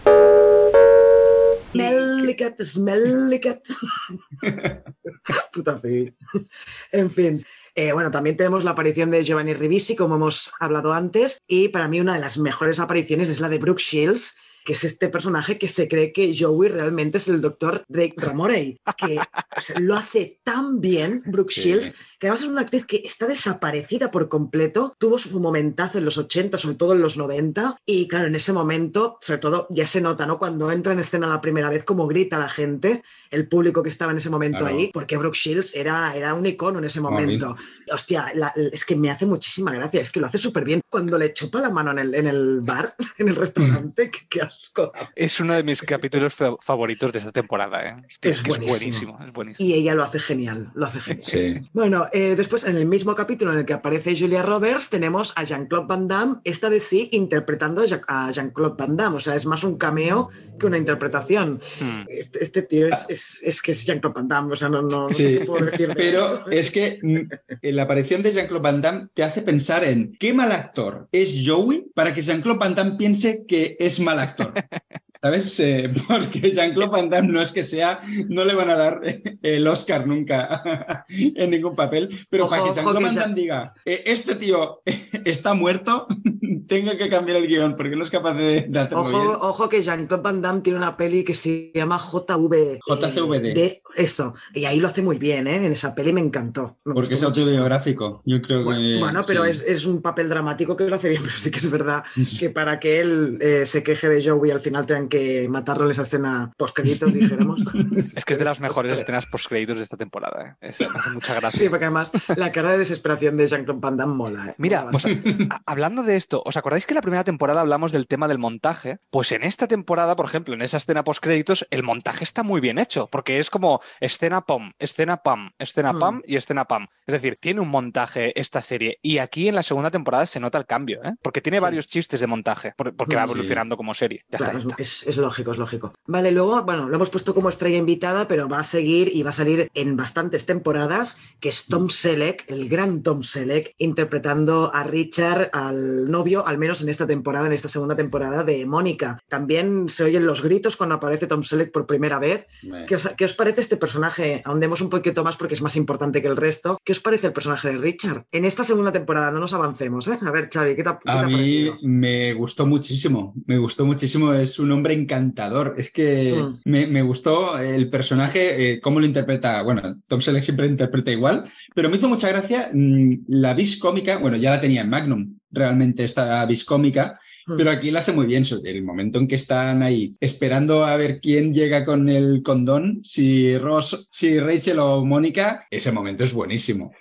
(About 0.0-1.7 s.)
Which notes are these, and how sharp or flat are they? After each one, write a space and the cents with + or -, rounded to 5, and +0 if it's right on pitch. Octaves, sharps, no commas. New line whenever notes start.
G#4 +10 B4 -10 D5 +0
A#4 -20 C#5 +0